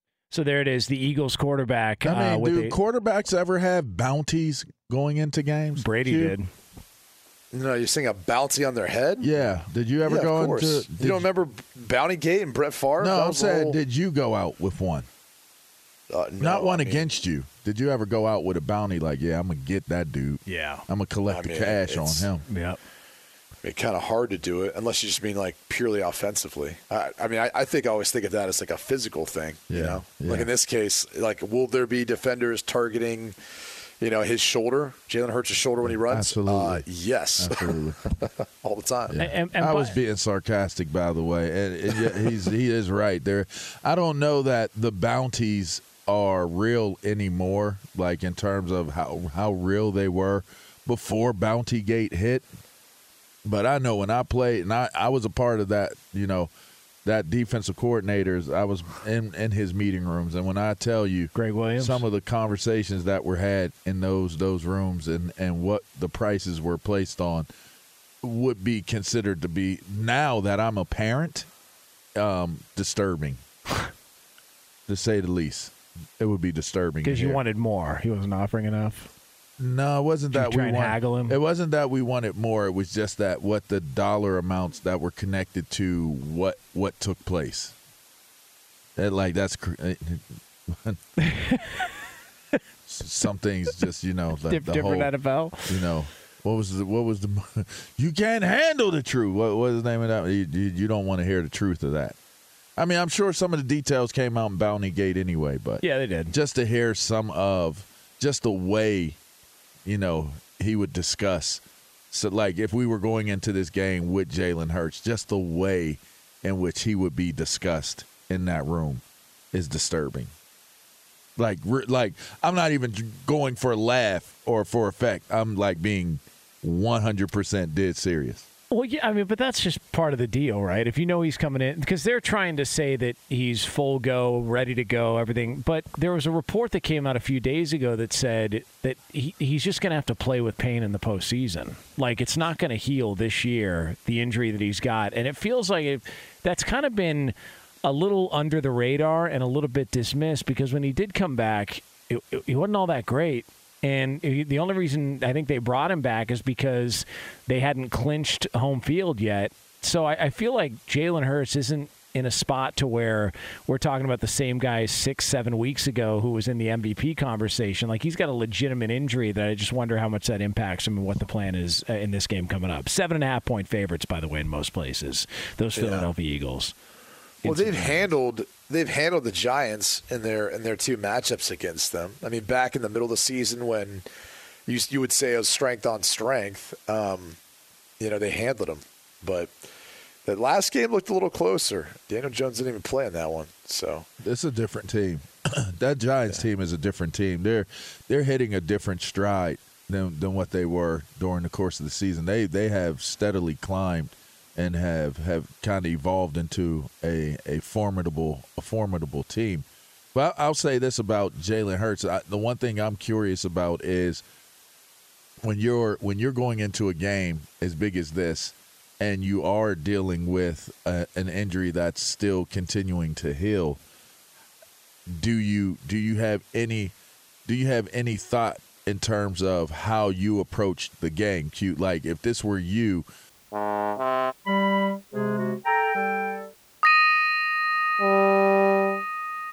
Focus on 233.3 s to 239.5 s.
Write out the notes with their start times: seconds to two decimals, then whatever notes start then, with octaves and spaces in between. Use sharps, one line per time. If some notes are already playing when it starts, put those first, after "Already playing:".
233.53 G#2
233.97 C3
234.46 G3 B5
235.14 C3 G#3 G#4
235.39 F#4
235.66 A4 G5 A#5
235.95 G3 A4
236.83 D#6 A#6 D#7
238.01 G3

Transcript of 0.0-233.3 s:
So there it is, the Eagles quarterback. I mean, uh, do the- quarterbacks ever have bounties going into games? Brady Q? did. No, you're saying a bounty on their head? Yeah. Did you ever yeah, go of course. into? you did don't remember Bounty Gate and Brett Favre? No, I'm saying, whole- did you go out with one? uh, no, Not one I mean, against you. Did you ever go out with a bounty like, yeah, I'm gonna get that dude. Yeah. I'm gonna collect I the mean, cash on him. Yep. It's kind of hard to do it unless you just mean like purely offensively. I, I mean, I, I think I always think of that as like a physical thing. You Yeah, know, yeah. like in this case, like will there be defenders targeting, you know, his shoulder, Jalen Hurts' shoulder when he runs? Absolutely. Uh, yes, Absolutely. all the time. And, and I was being sarcastic, by the way, and, and yeah, he's he is right there. I don't know that the bounties are real anymore, like in terms of how how real they were before Bounty Gate hit. But I know when I played, and I, I was a part of that, you know, that defensive coordinators. I was in in his meeting rooms, and when I tell you, Gregg Williams. some of the conversations that were had in those those rooms, and and what the prices were placed on, would be considered to be now that I'm a parent, um, disturbing, to say the least. It would be disturbing because you wanted more. He wasn't offering enough. No, it wasn't that we and want- haggle him? It wasn't that we wanted more. It was just that what the dollar amounts that were connected to what what took place. That like that's cr- eh, some things just you know the, Dif- the different whole, NFL. you know what was the what was the you can't handle the truth what what was the name of that you, you, you don't want to hear the truth of that I mean, I'm sure some of the details came out in Bounty Gate anyway, but Yeah, they did. just to hear some of just the way, you know, he would discuss. So, like, if we were going into this game with Jalen Hurts, just the way in which he would be discussed in that room is disturbing. Like, like I'm not even going for a laugh or for effect. I'm like being 100% dead serious. Well, yeah, I mean, but that's just part of the deal, right? If you know he's coming in, because they're trying to say that he's full go, ready to go, everything. But there was a report that came out a few days ago that said that he, he's just going to have to play with pain in the postseason. Like, it's not going to heal this year, the injury that he's got. And it feels like it, that's kind of been a little under the radar and a little bit dismissed because when he did come back, it, he wasn't all that great. And the only reason I think they brought him back is because they hadn't clinched home field yet. So I, I feel like Jalen Hurts isn't in a spot to where we're talking about the same guy six, seven weeks ago who was in the MVP conversation. Like he's got a legitimate injury that I just wonder how much that impacts him and what the plan is uh, in this game coming up. Seven and a half point favorites, by the way, in most places. Those Philadelphia Eagles. Well, they've handled they've handled the Giants in their in their two matchups against them. I mean, back in the middle of the season when you you would say it was strength on strength, um, you know, they handled them. But that last game looked a little closer. Daniel Jones didn't even play in that one, so It's a different team. that Giants team is a different team. They're they're hitting a different stride than than what they were during the course of the season. They they have steadily climbed and have have kind of evolved into a a formidable a formidable team. But I'll say this about Jalen Hurts: I, the one thing I'm curious about is when you're when you're going into a game as big as this, and you are dealing with a, an injury that's still continuing to heal. Do you do you have any do you have any thought in terms of how you approach the game? Cute, like if this were you